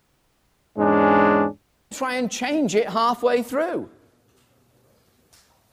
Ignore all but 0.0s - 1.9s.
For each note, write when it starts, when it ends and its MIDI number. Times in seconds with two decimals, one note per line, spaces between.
0.78 1.47 40
0.78 1.47 44
0.78 1.47 56
0.78 1.47 61
0.78 1.47 62